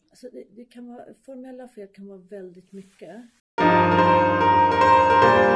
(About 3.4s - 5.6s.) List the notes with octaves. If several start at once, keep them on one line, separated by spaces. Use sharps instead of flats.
G2 F3 D#4 A#4
A#4
C5
A#4
A#4
C5
A#4
A#2 G3 A#3 C5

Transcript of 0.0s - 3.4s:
Alltså det, det kan vara, formella fel kan vara väldigt mycket.